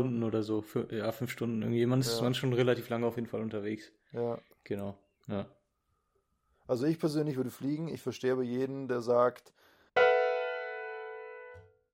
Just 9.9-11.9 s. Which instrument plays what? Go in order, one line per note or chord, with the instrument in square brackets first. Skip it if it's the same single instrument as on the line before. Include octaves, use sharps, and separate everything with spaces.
[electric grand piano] A4 B4 E5 F#5 F6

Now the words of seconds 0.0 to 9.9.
Stunden oder so. Fü- ja, fünf Stunden. Irgendwie, man ist Ja. man schon relativ lange auf jeden Fall unterwegs. Ja. Genau. Ja. Also ich persönlich würde fliegen. Ich verstehe aber jeden, der sagt,